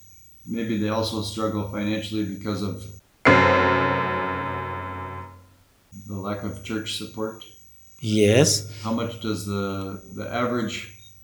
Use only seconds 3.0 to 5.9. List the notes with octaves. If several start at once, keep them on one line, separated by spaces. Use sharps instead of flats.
F1 F#2 C5 C7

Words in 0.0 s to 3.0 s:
maybe they also struggle financially because of